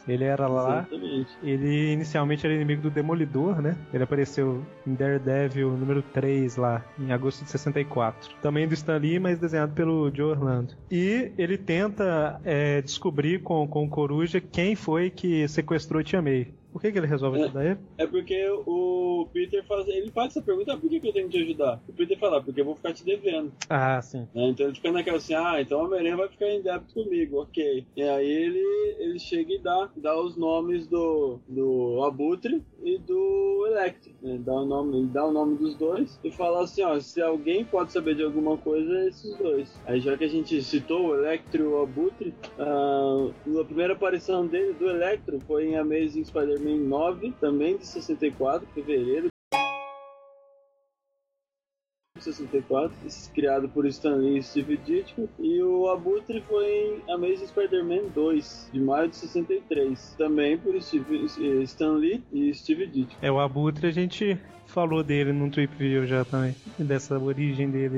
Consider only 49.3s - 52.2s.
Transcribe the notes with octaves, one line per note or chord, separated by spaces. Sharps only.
C#5 G#5